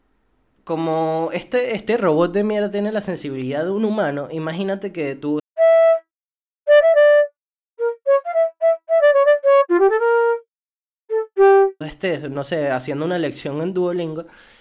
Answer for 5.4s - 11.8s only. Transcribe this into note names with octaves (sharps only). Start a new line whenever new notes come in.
E5
D5
E5
D5
A#4
C#5
F5
E5
E5
E5
D5
C#5
D5
C#5
F4
G4
A4
A#4
A4
G4